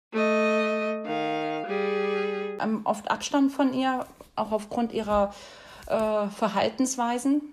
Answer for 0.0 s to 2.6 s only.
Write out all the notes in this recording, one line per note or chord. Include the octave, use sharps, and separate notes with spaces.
A3 D#5
D#3 F5
G3 G#4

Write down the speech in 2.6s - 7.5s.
ähm, oft Abstand von ihr, auch aufgrund ihrer äh, Verhaltensweisen,